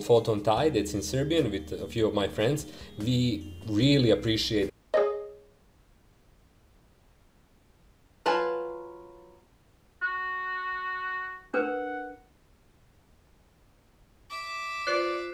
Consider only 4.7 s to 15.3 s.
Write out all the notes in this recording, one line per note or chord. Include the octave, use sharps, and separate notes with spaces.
G#4 C#5 D#5
F#3 F4 B4 G#5 A5
F#4
D4 A#4 B4 F#5
E5 D6
F4 C5 D5 F#6 C7